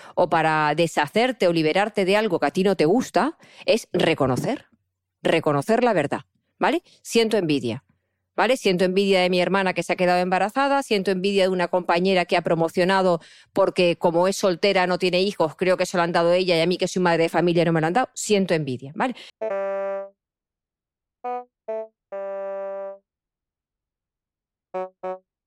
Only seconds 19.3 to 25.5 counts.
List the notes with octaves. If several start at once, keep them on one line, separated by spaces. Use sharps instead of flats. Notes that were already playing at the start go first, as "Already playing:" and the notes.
A3
G3
B3
A3
G3
F#3
F#3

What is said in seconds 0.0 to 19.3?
o para deshacerte o liberarte de algo que a ti no te gusta es reconocer, reconocer la verdad, ¿vale? Siento envidia. ¿Vale? Siento envidia de mi hermana que se ha quedado embarazada, siento envidia de una compañera que ha promocionado porque como es soltera, no tiene hijos, creo que se lo han dado ella y a mí que soy madre de familia no me lo han dado, siento envidia, ¿vale?